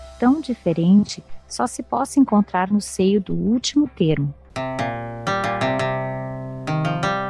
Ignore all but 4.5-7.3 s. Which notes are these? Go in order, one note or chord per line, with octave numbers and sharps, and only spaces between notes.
C3
A#2
G3
A#2
C3
C3
D#3
F3
G3